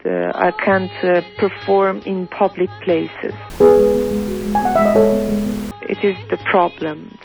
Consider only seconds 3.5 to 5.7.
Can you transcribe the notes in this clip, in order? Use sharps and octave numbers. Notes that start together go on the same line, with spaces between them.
B3 G#4 B4
G#3
B3
G#3
F#4
G#3
G#5
B3 F#5
G#3 E5
D#5
G#3 A4 C#5
B3
G#3
B3